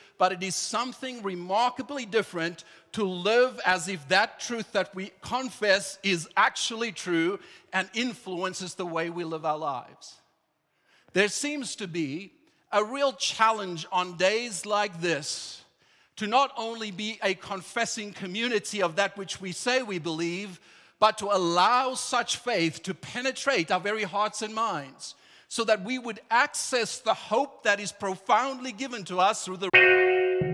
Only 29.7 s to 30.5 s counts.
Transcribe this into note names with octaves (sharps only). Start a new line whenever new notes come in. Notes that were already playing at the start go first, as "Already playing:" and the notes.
F#4 C5 D#5 F5 F#5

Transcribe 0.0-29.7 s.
but it is something remarkably different to live as if that truth that we confess is actually true and influences the way we live our lives. There seems to be a real challenge on days like this to not only be a confessing community of that which we say we believe, but to allow such faith to penetrate our very hearts and minds so that we would access the hope that is profoundly given to us through the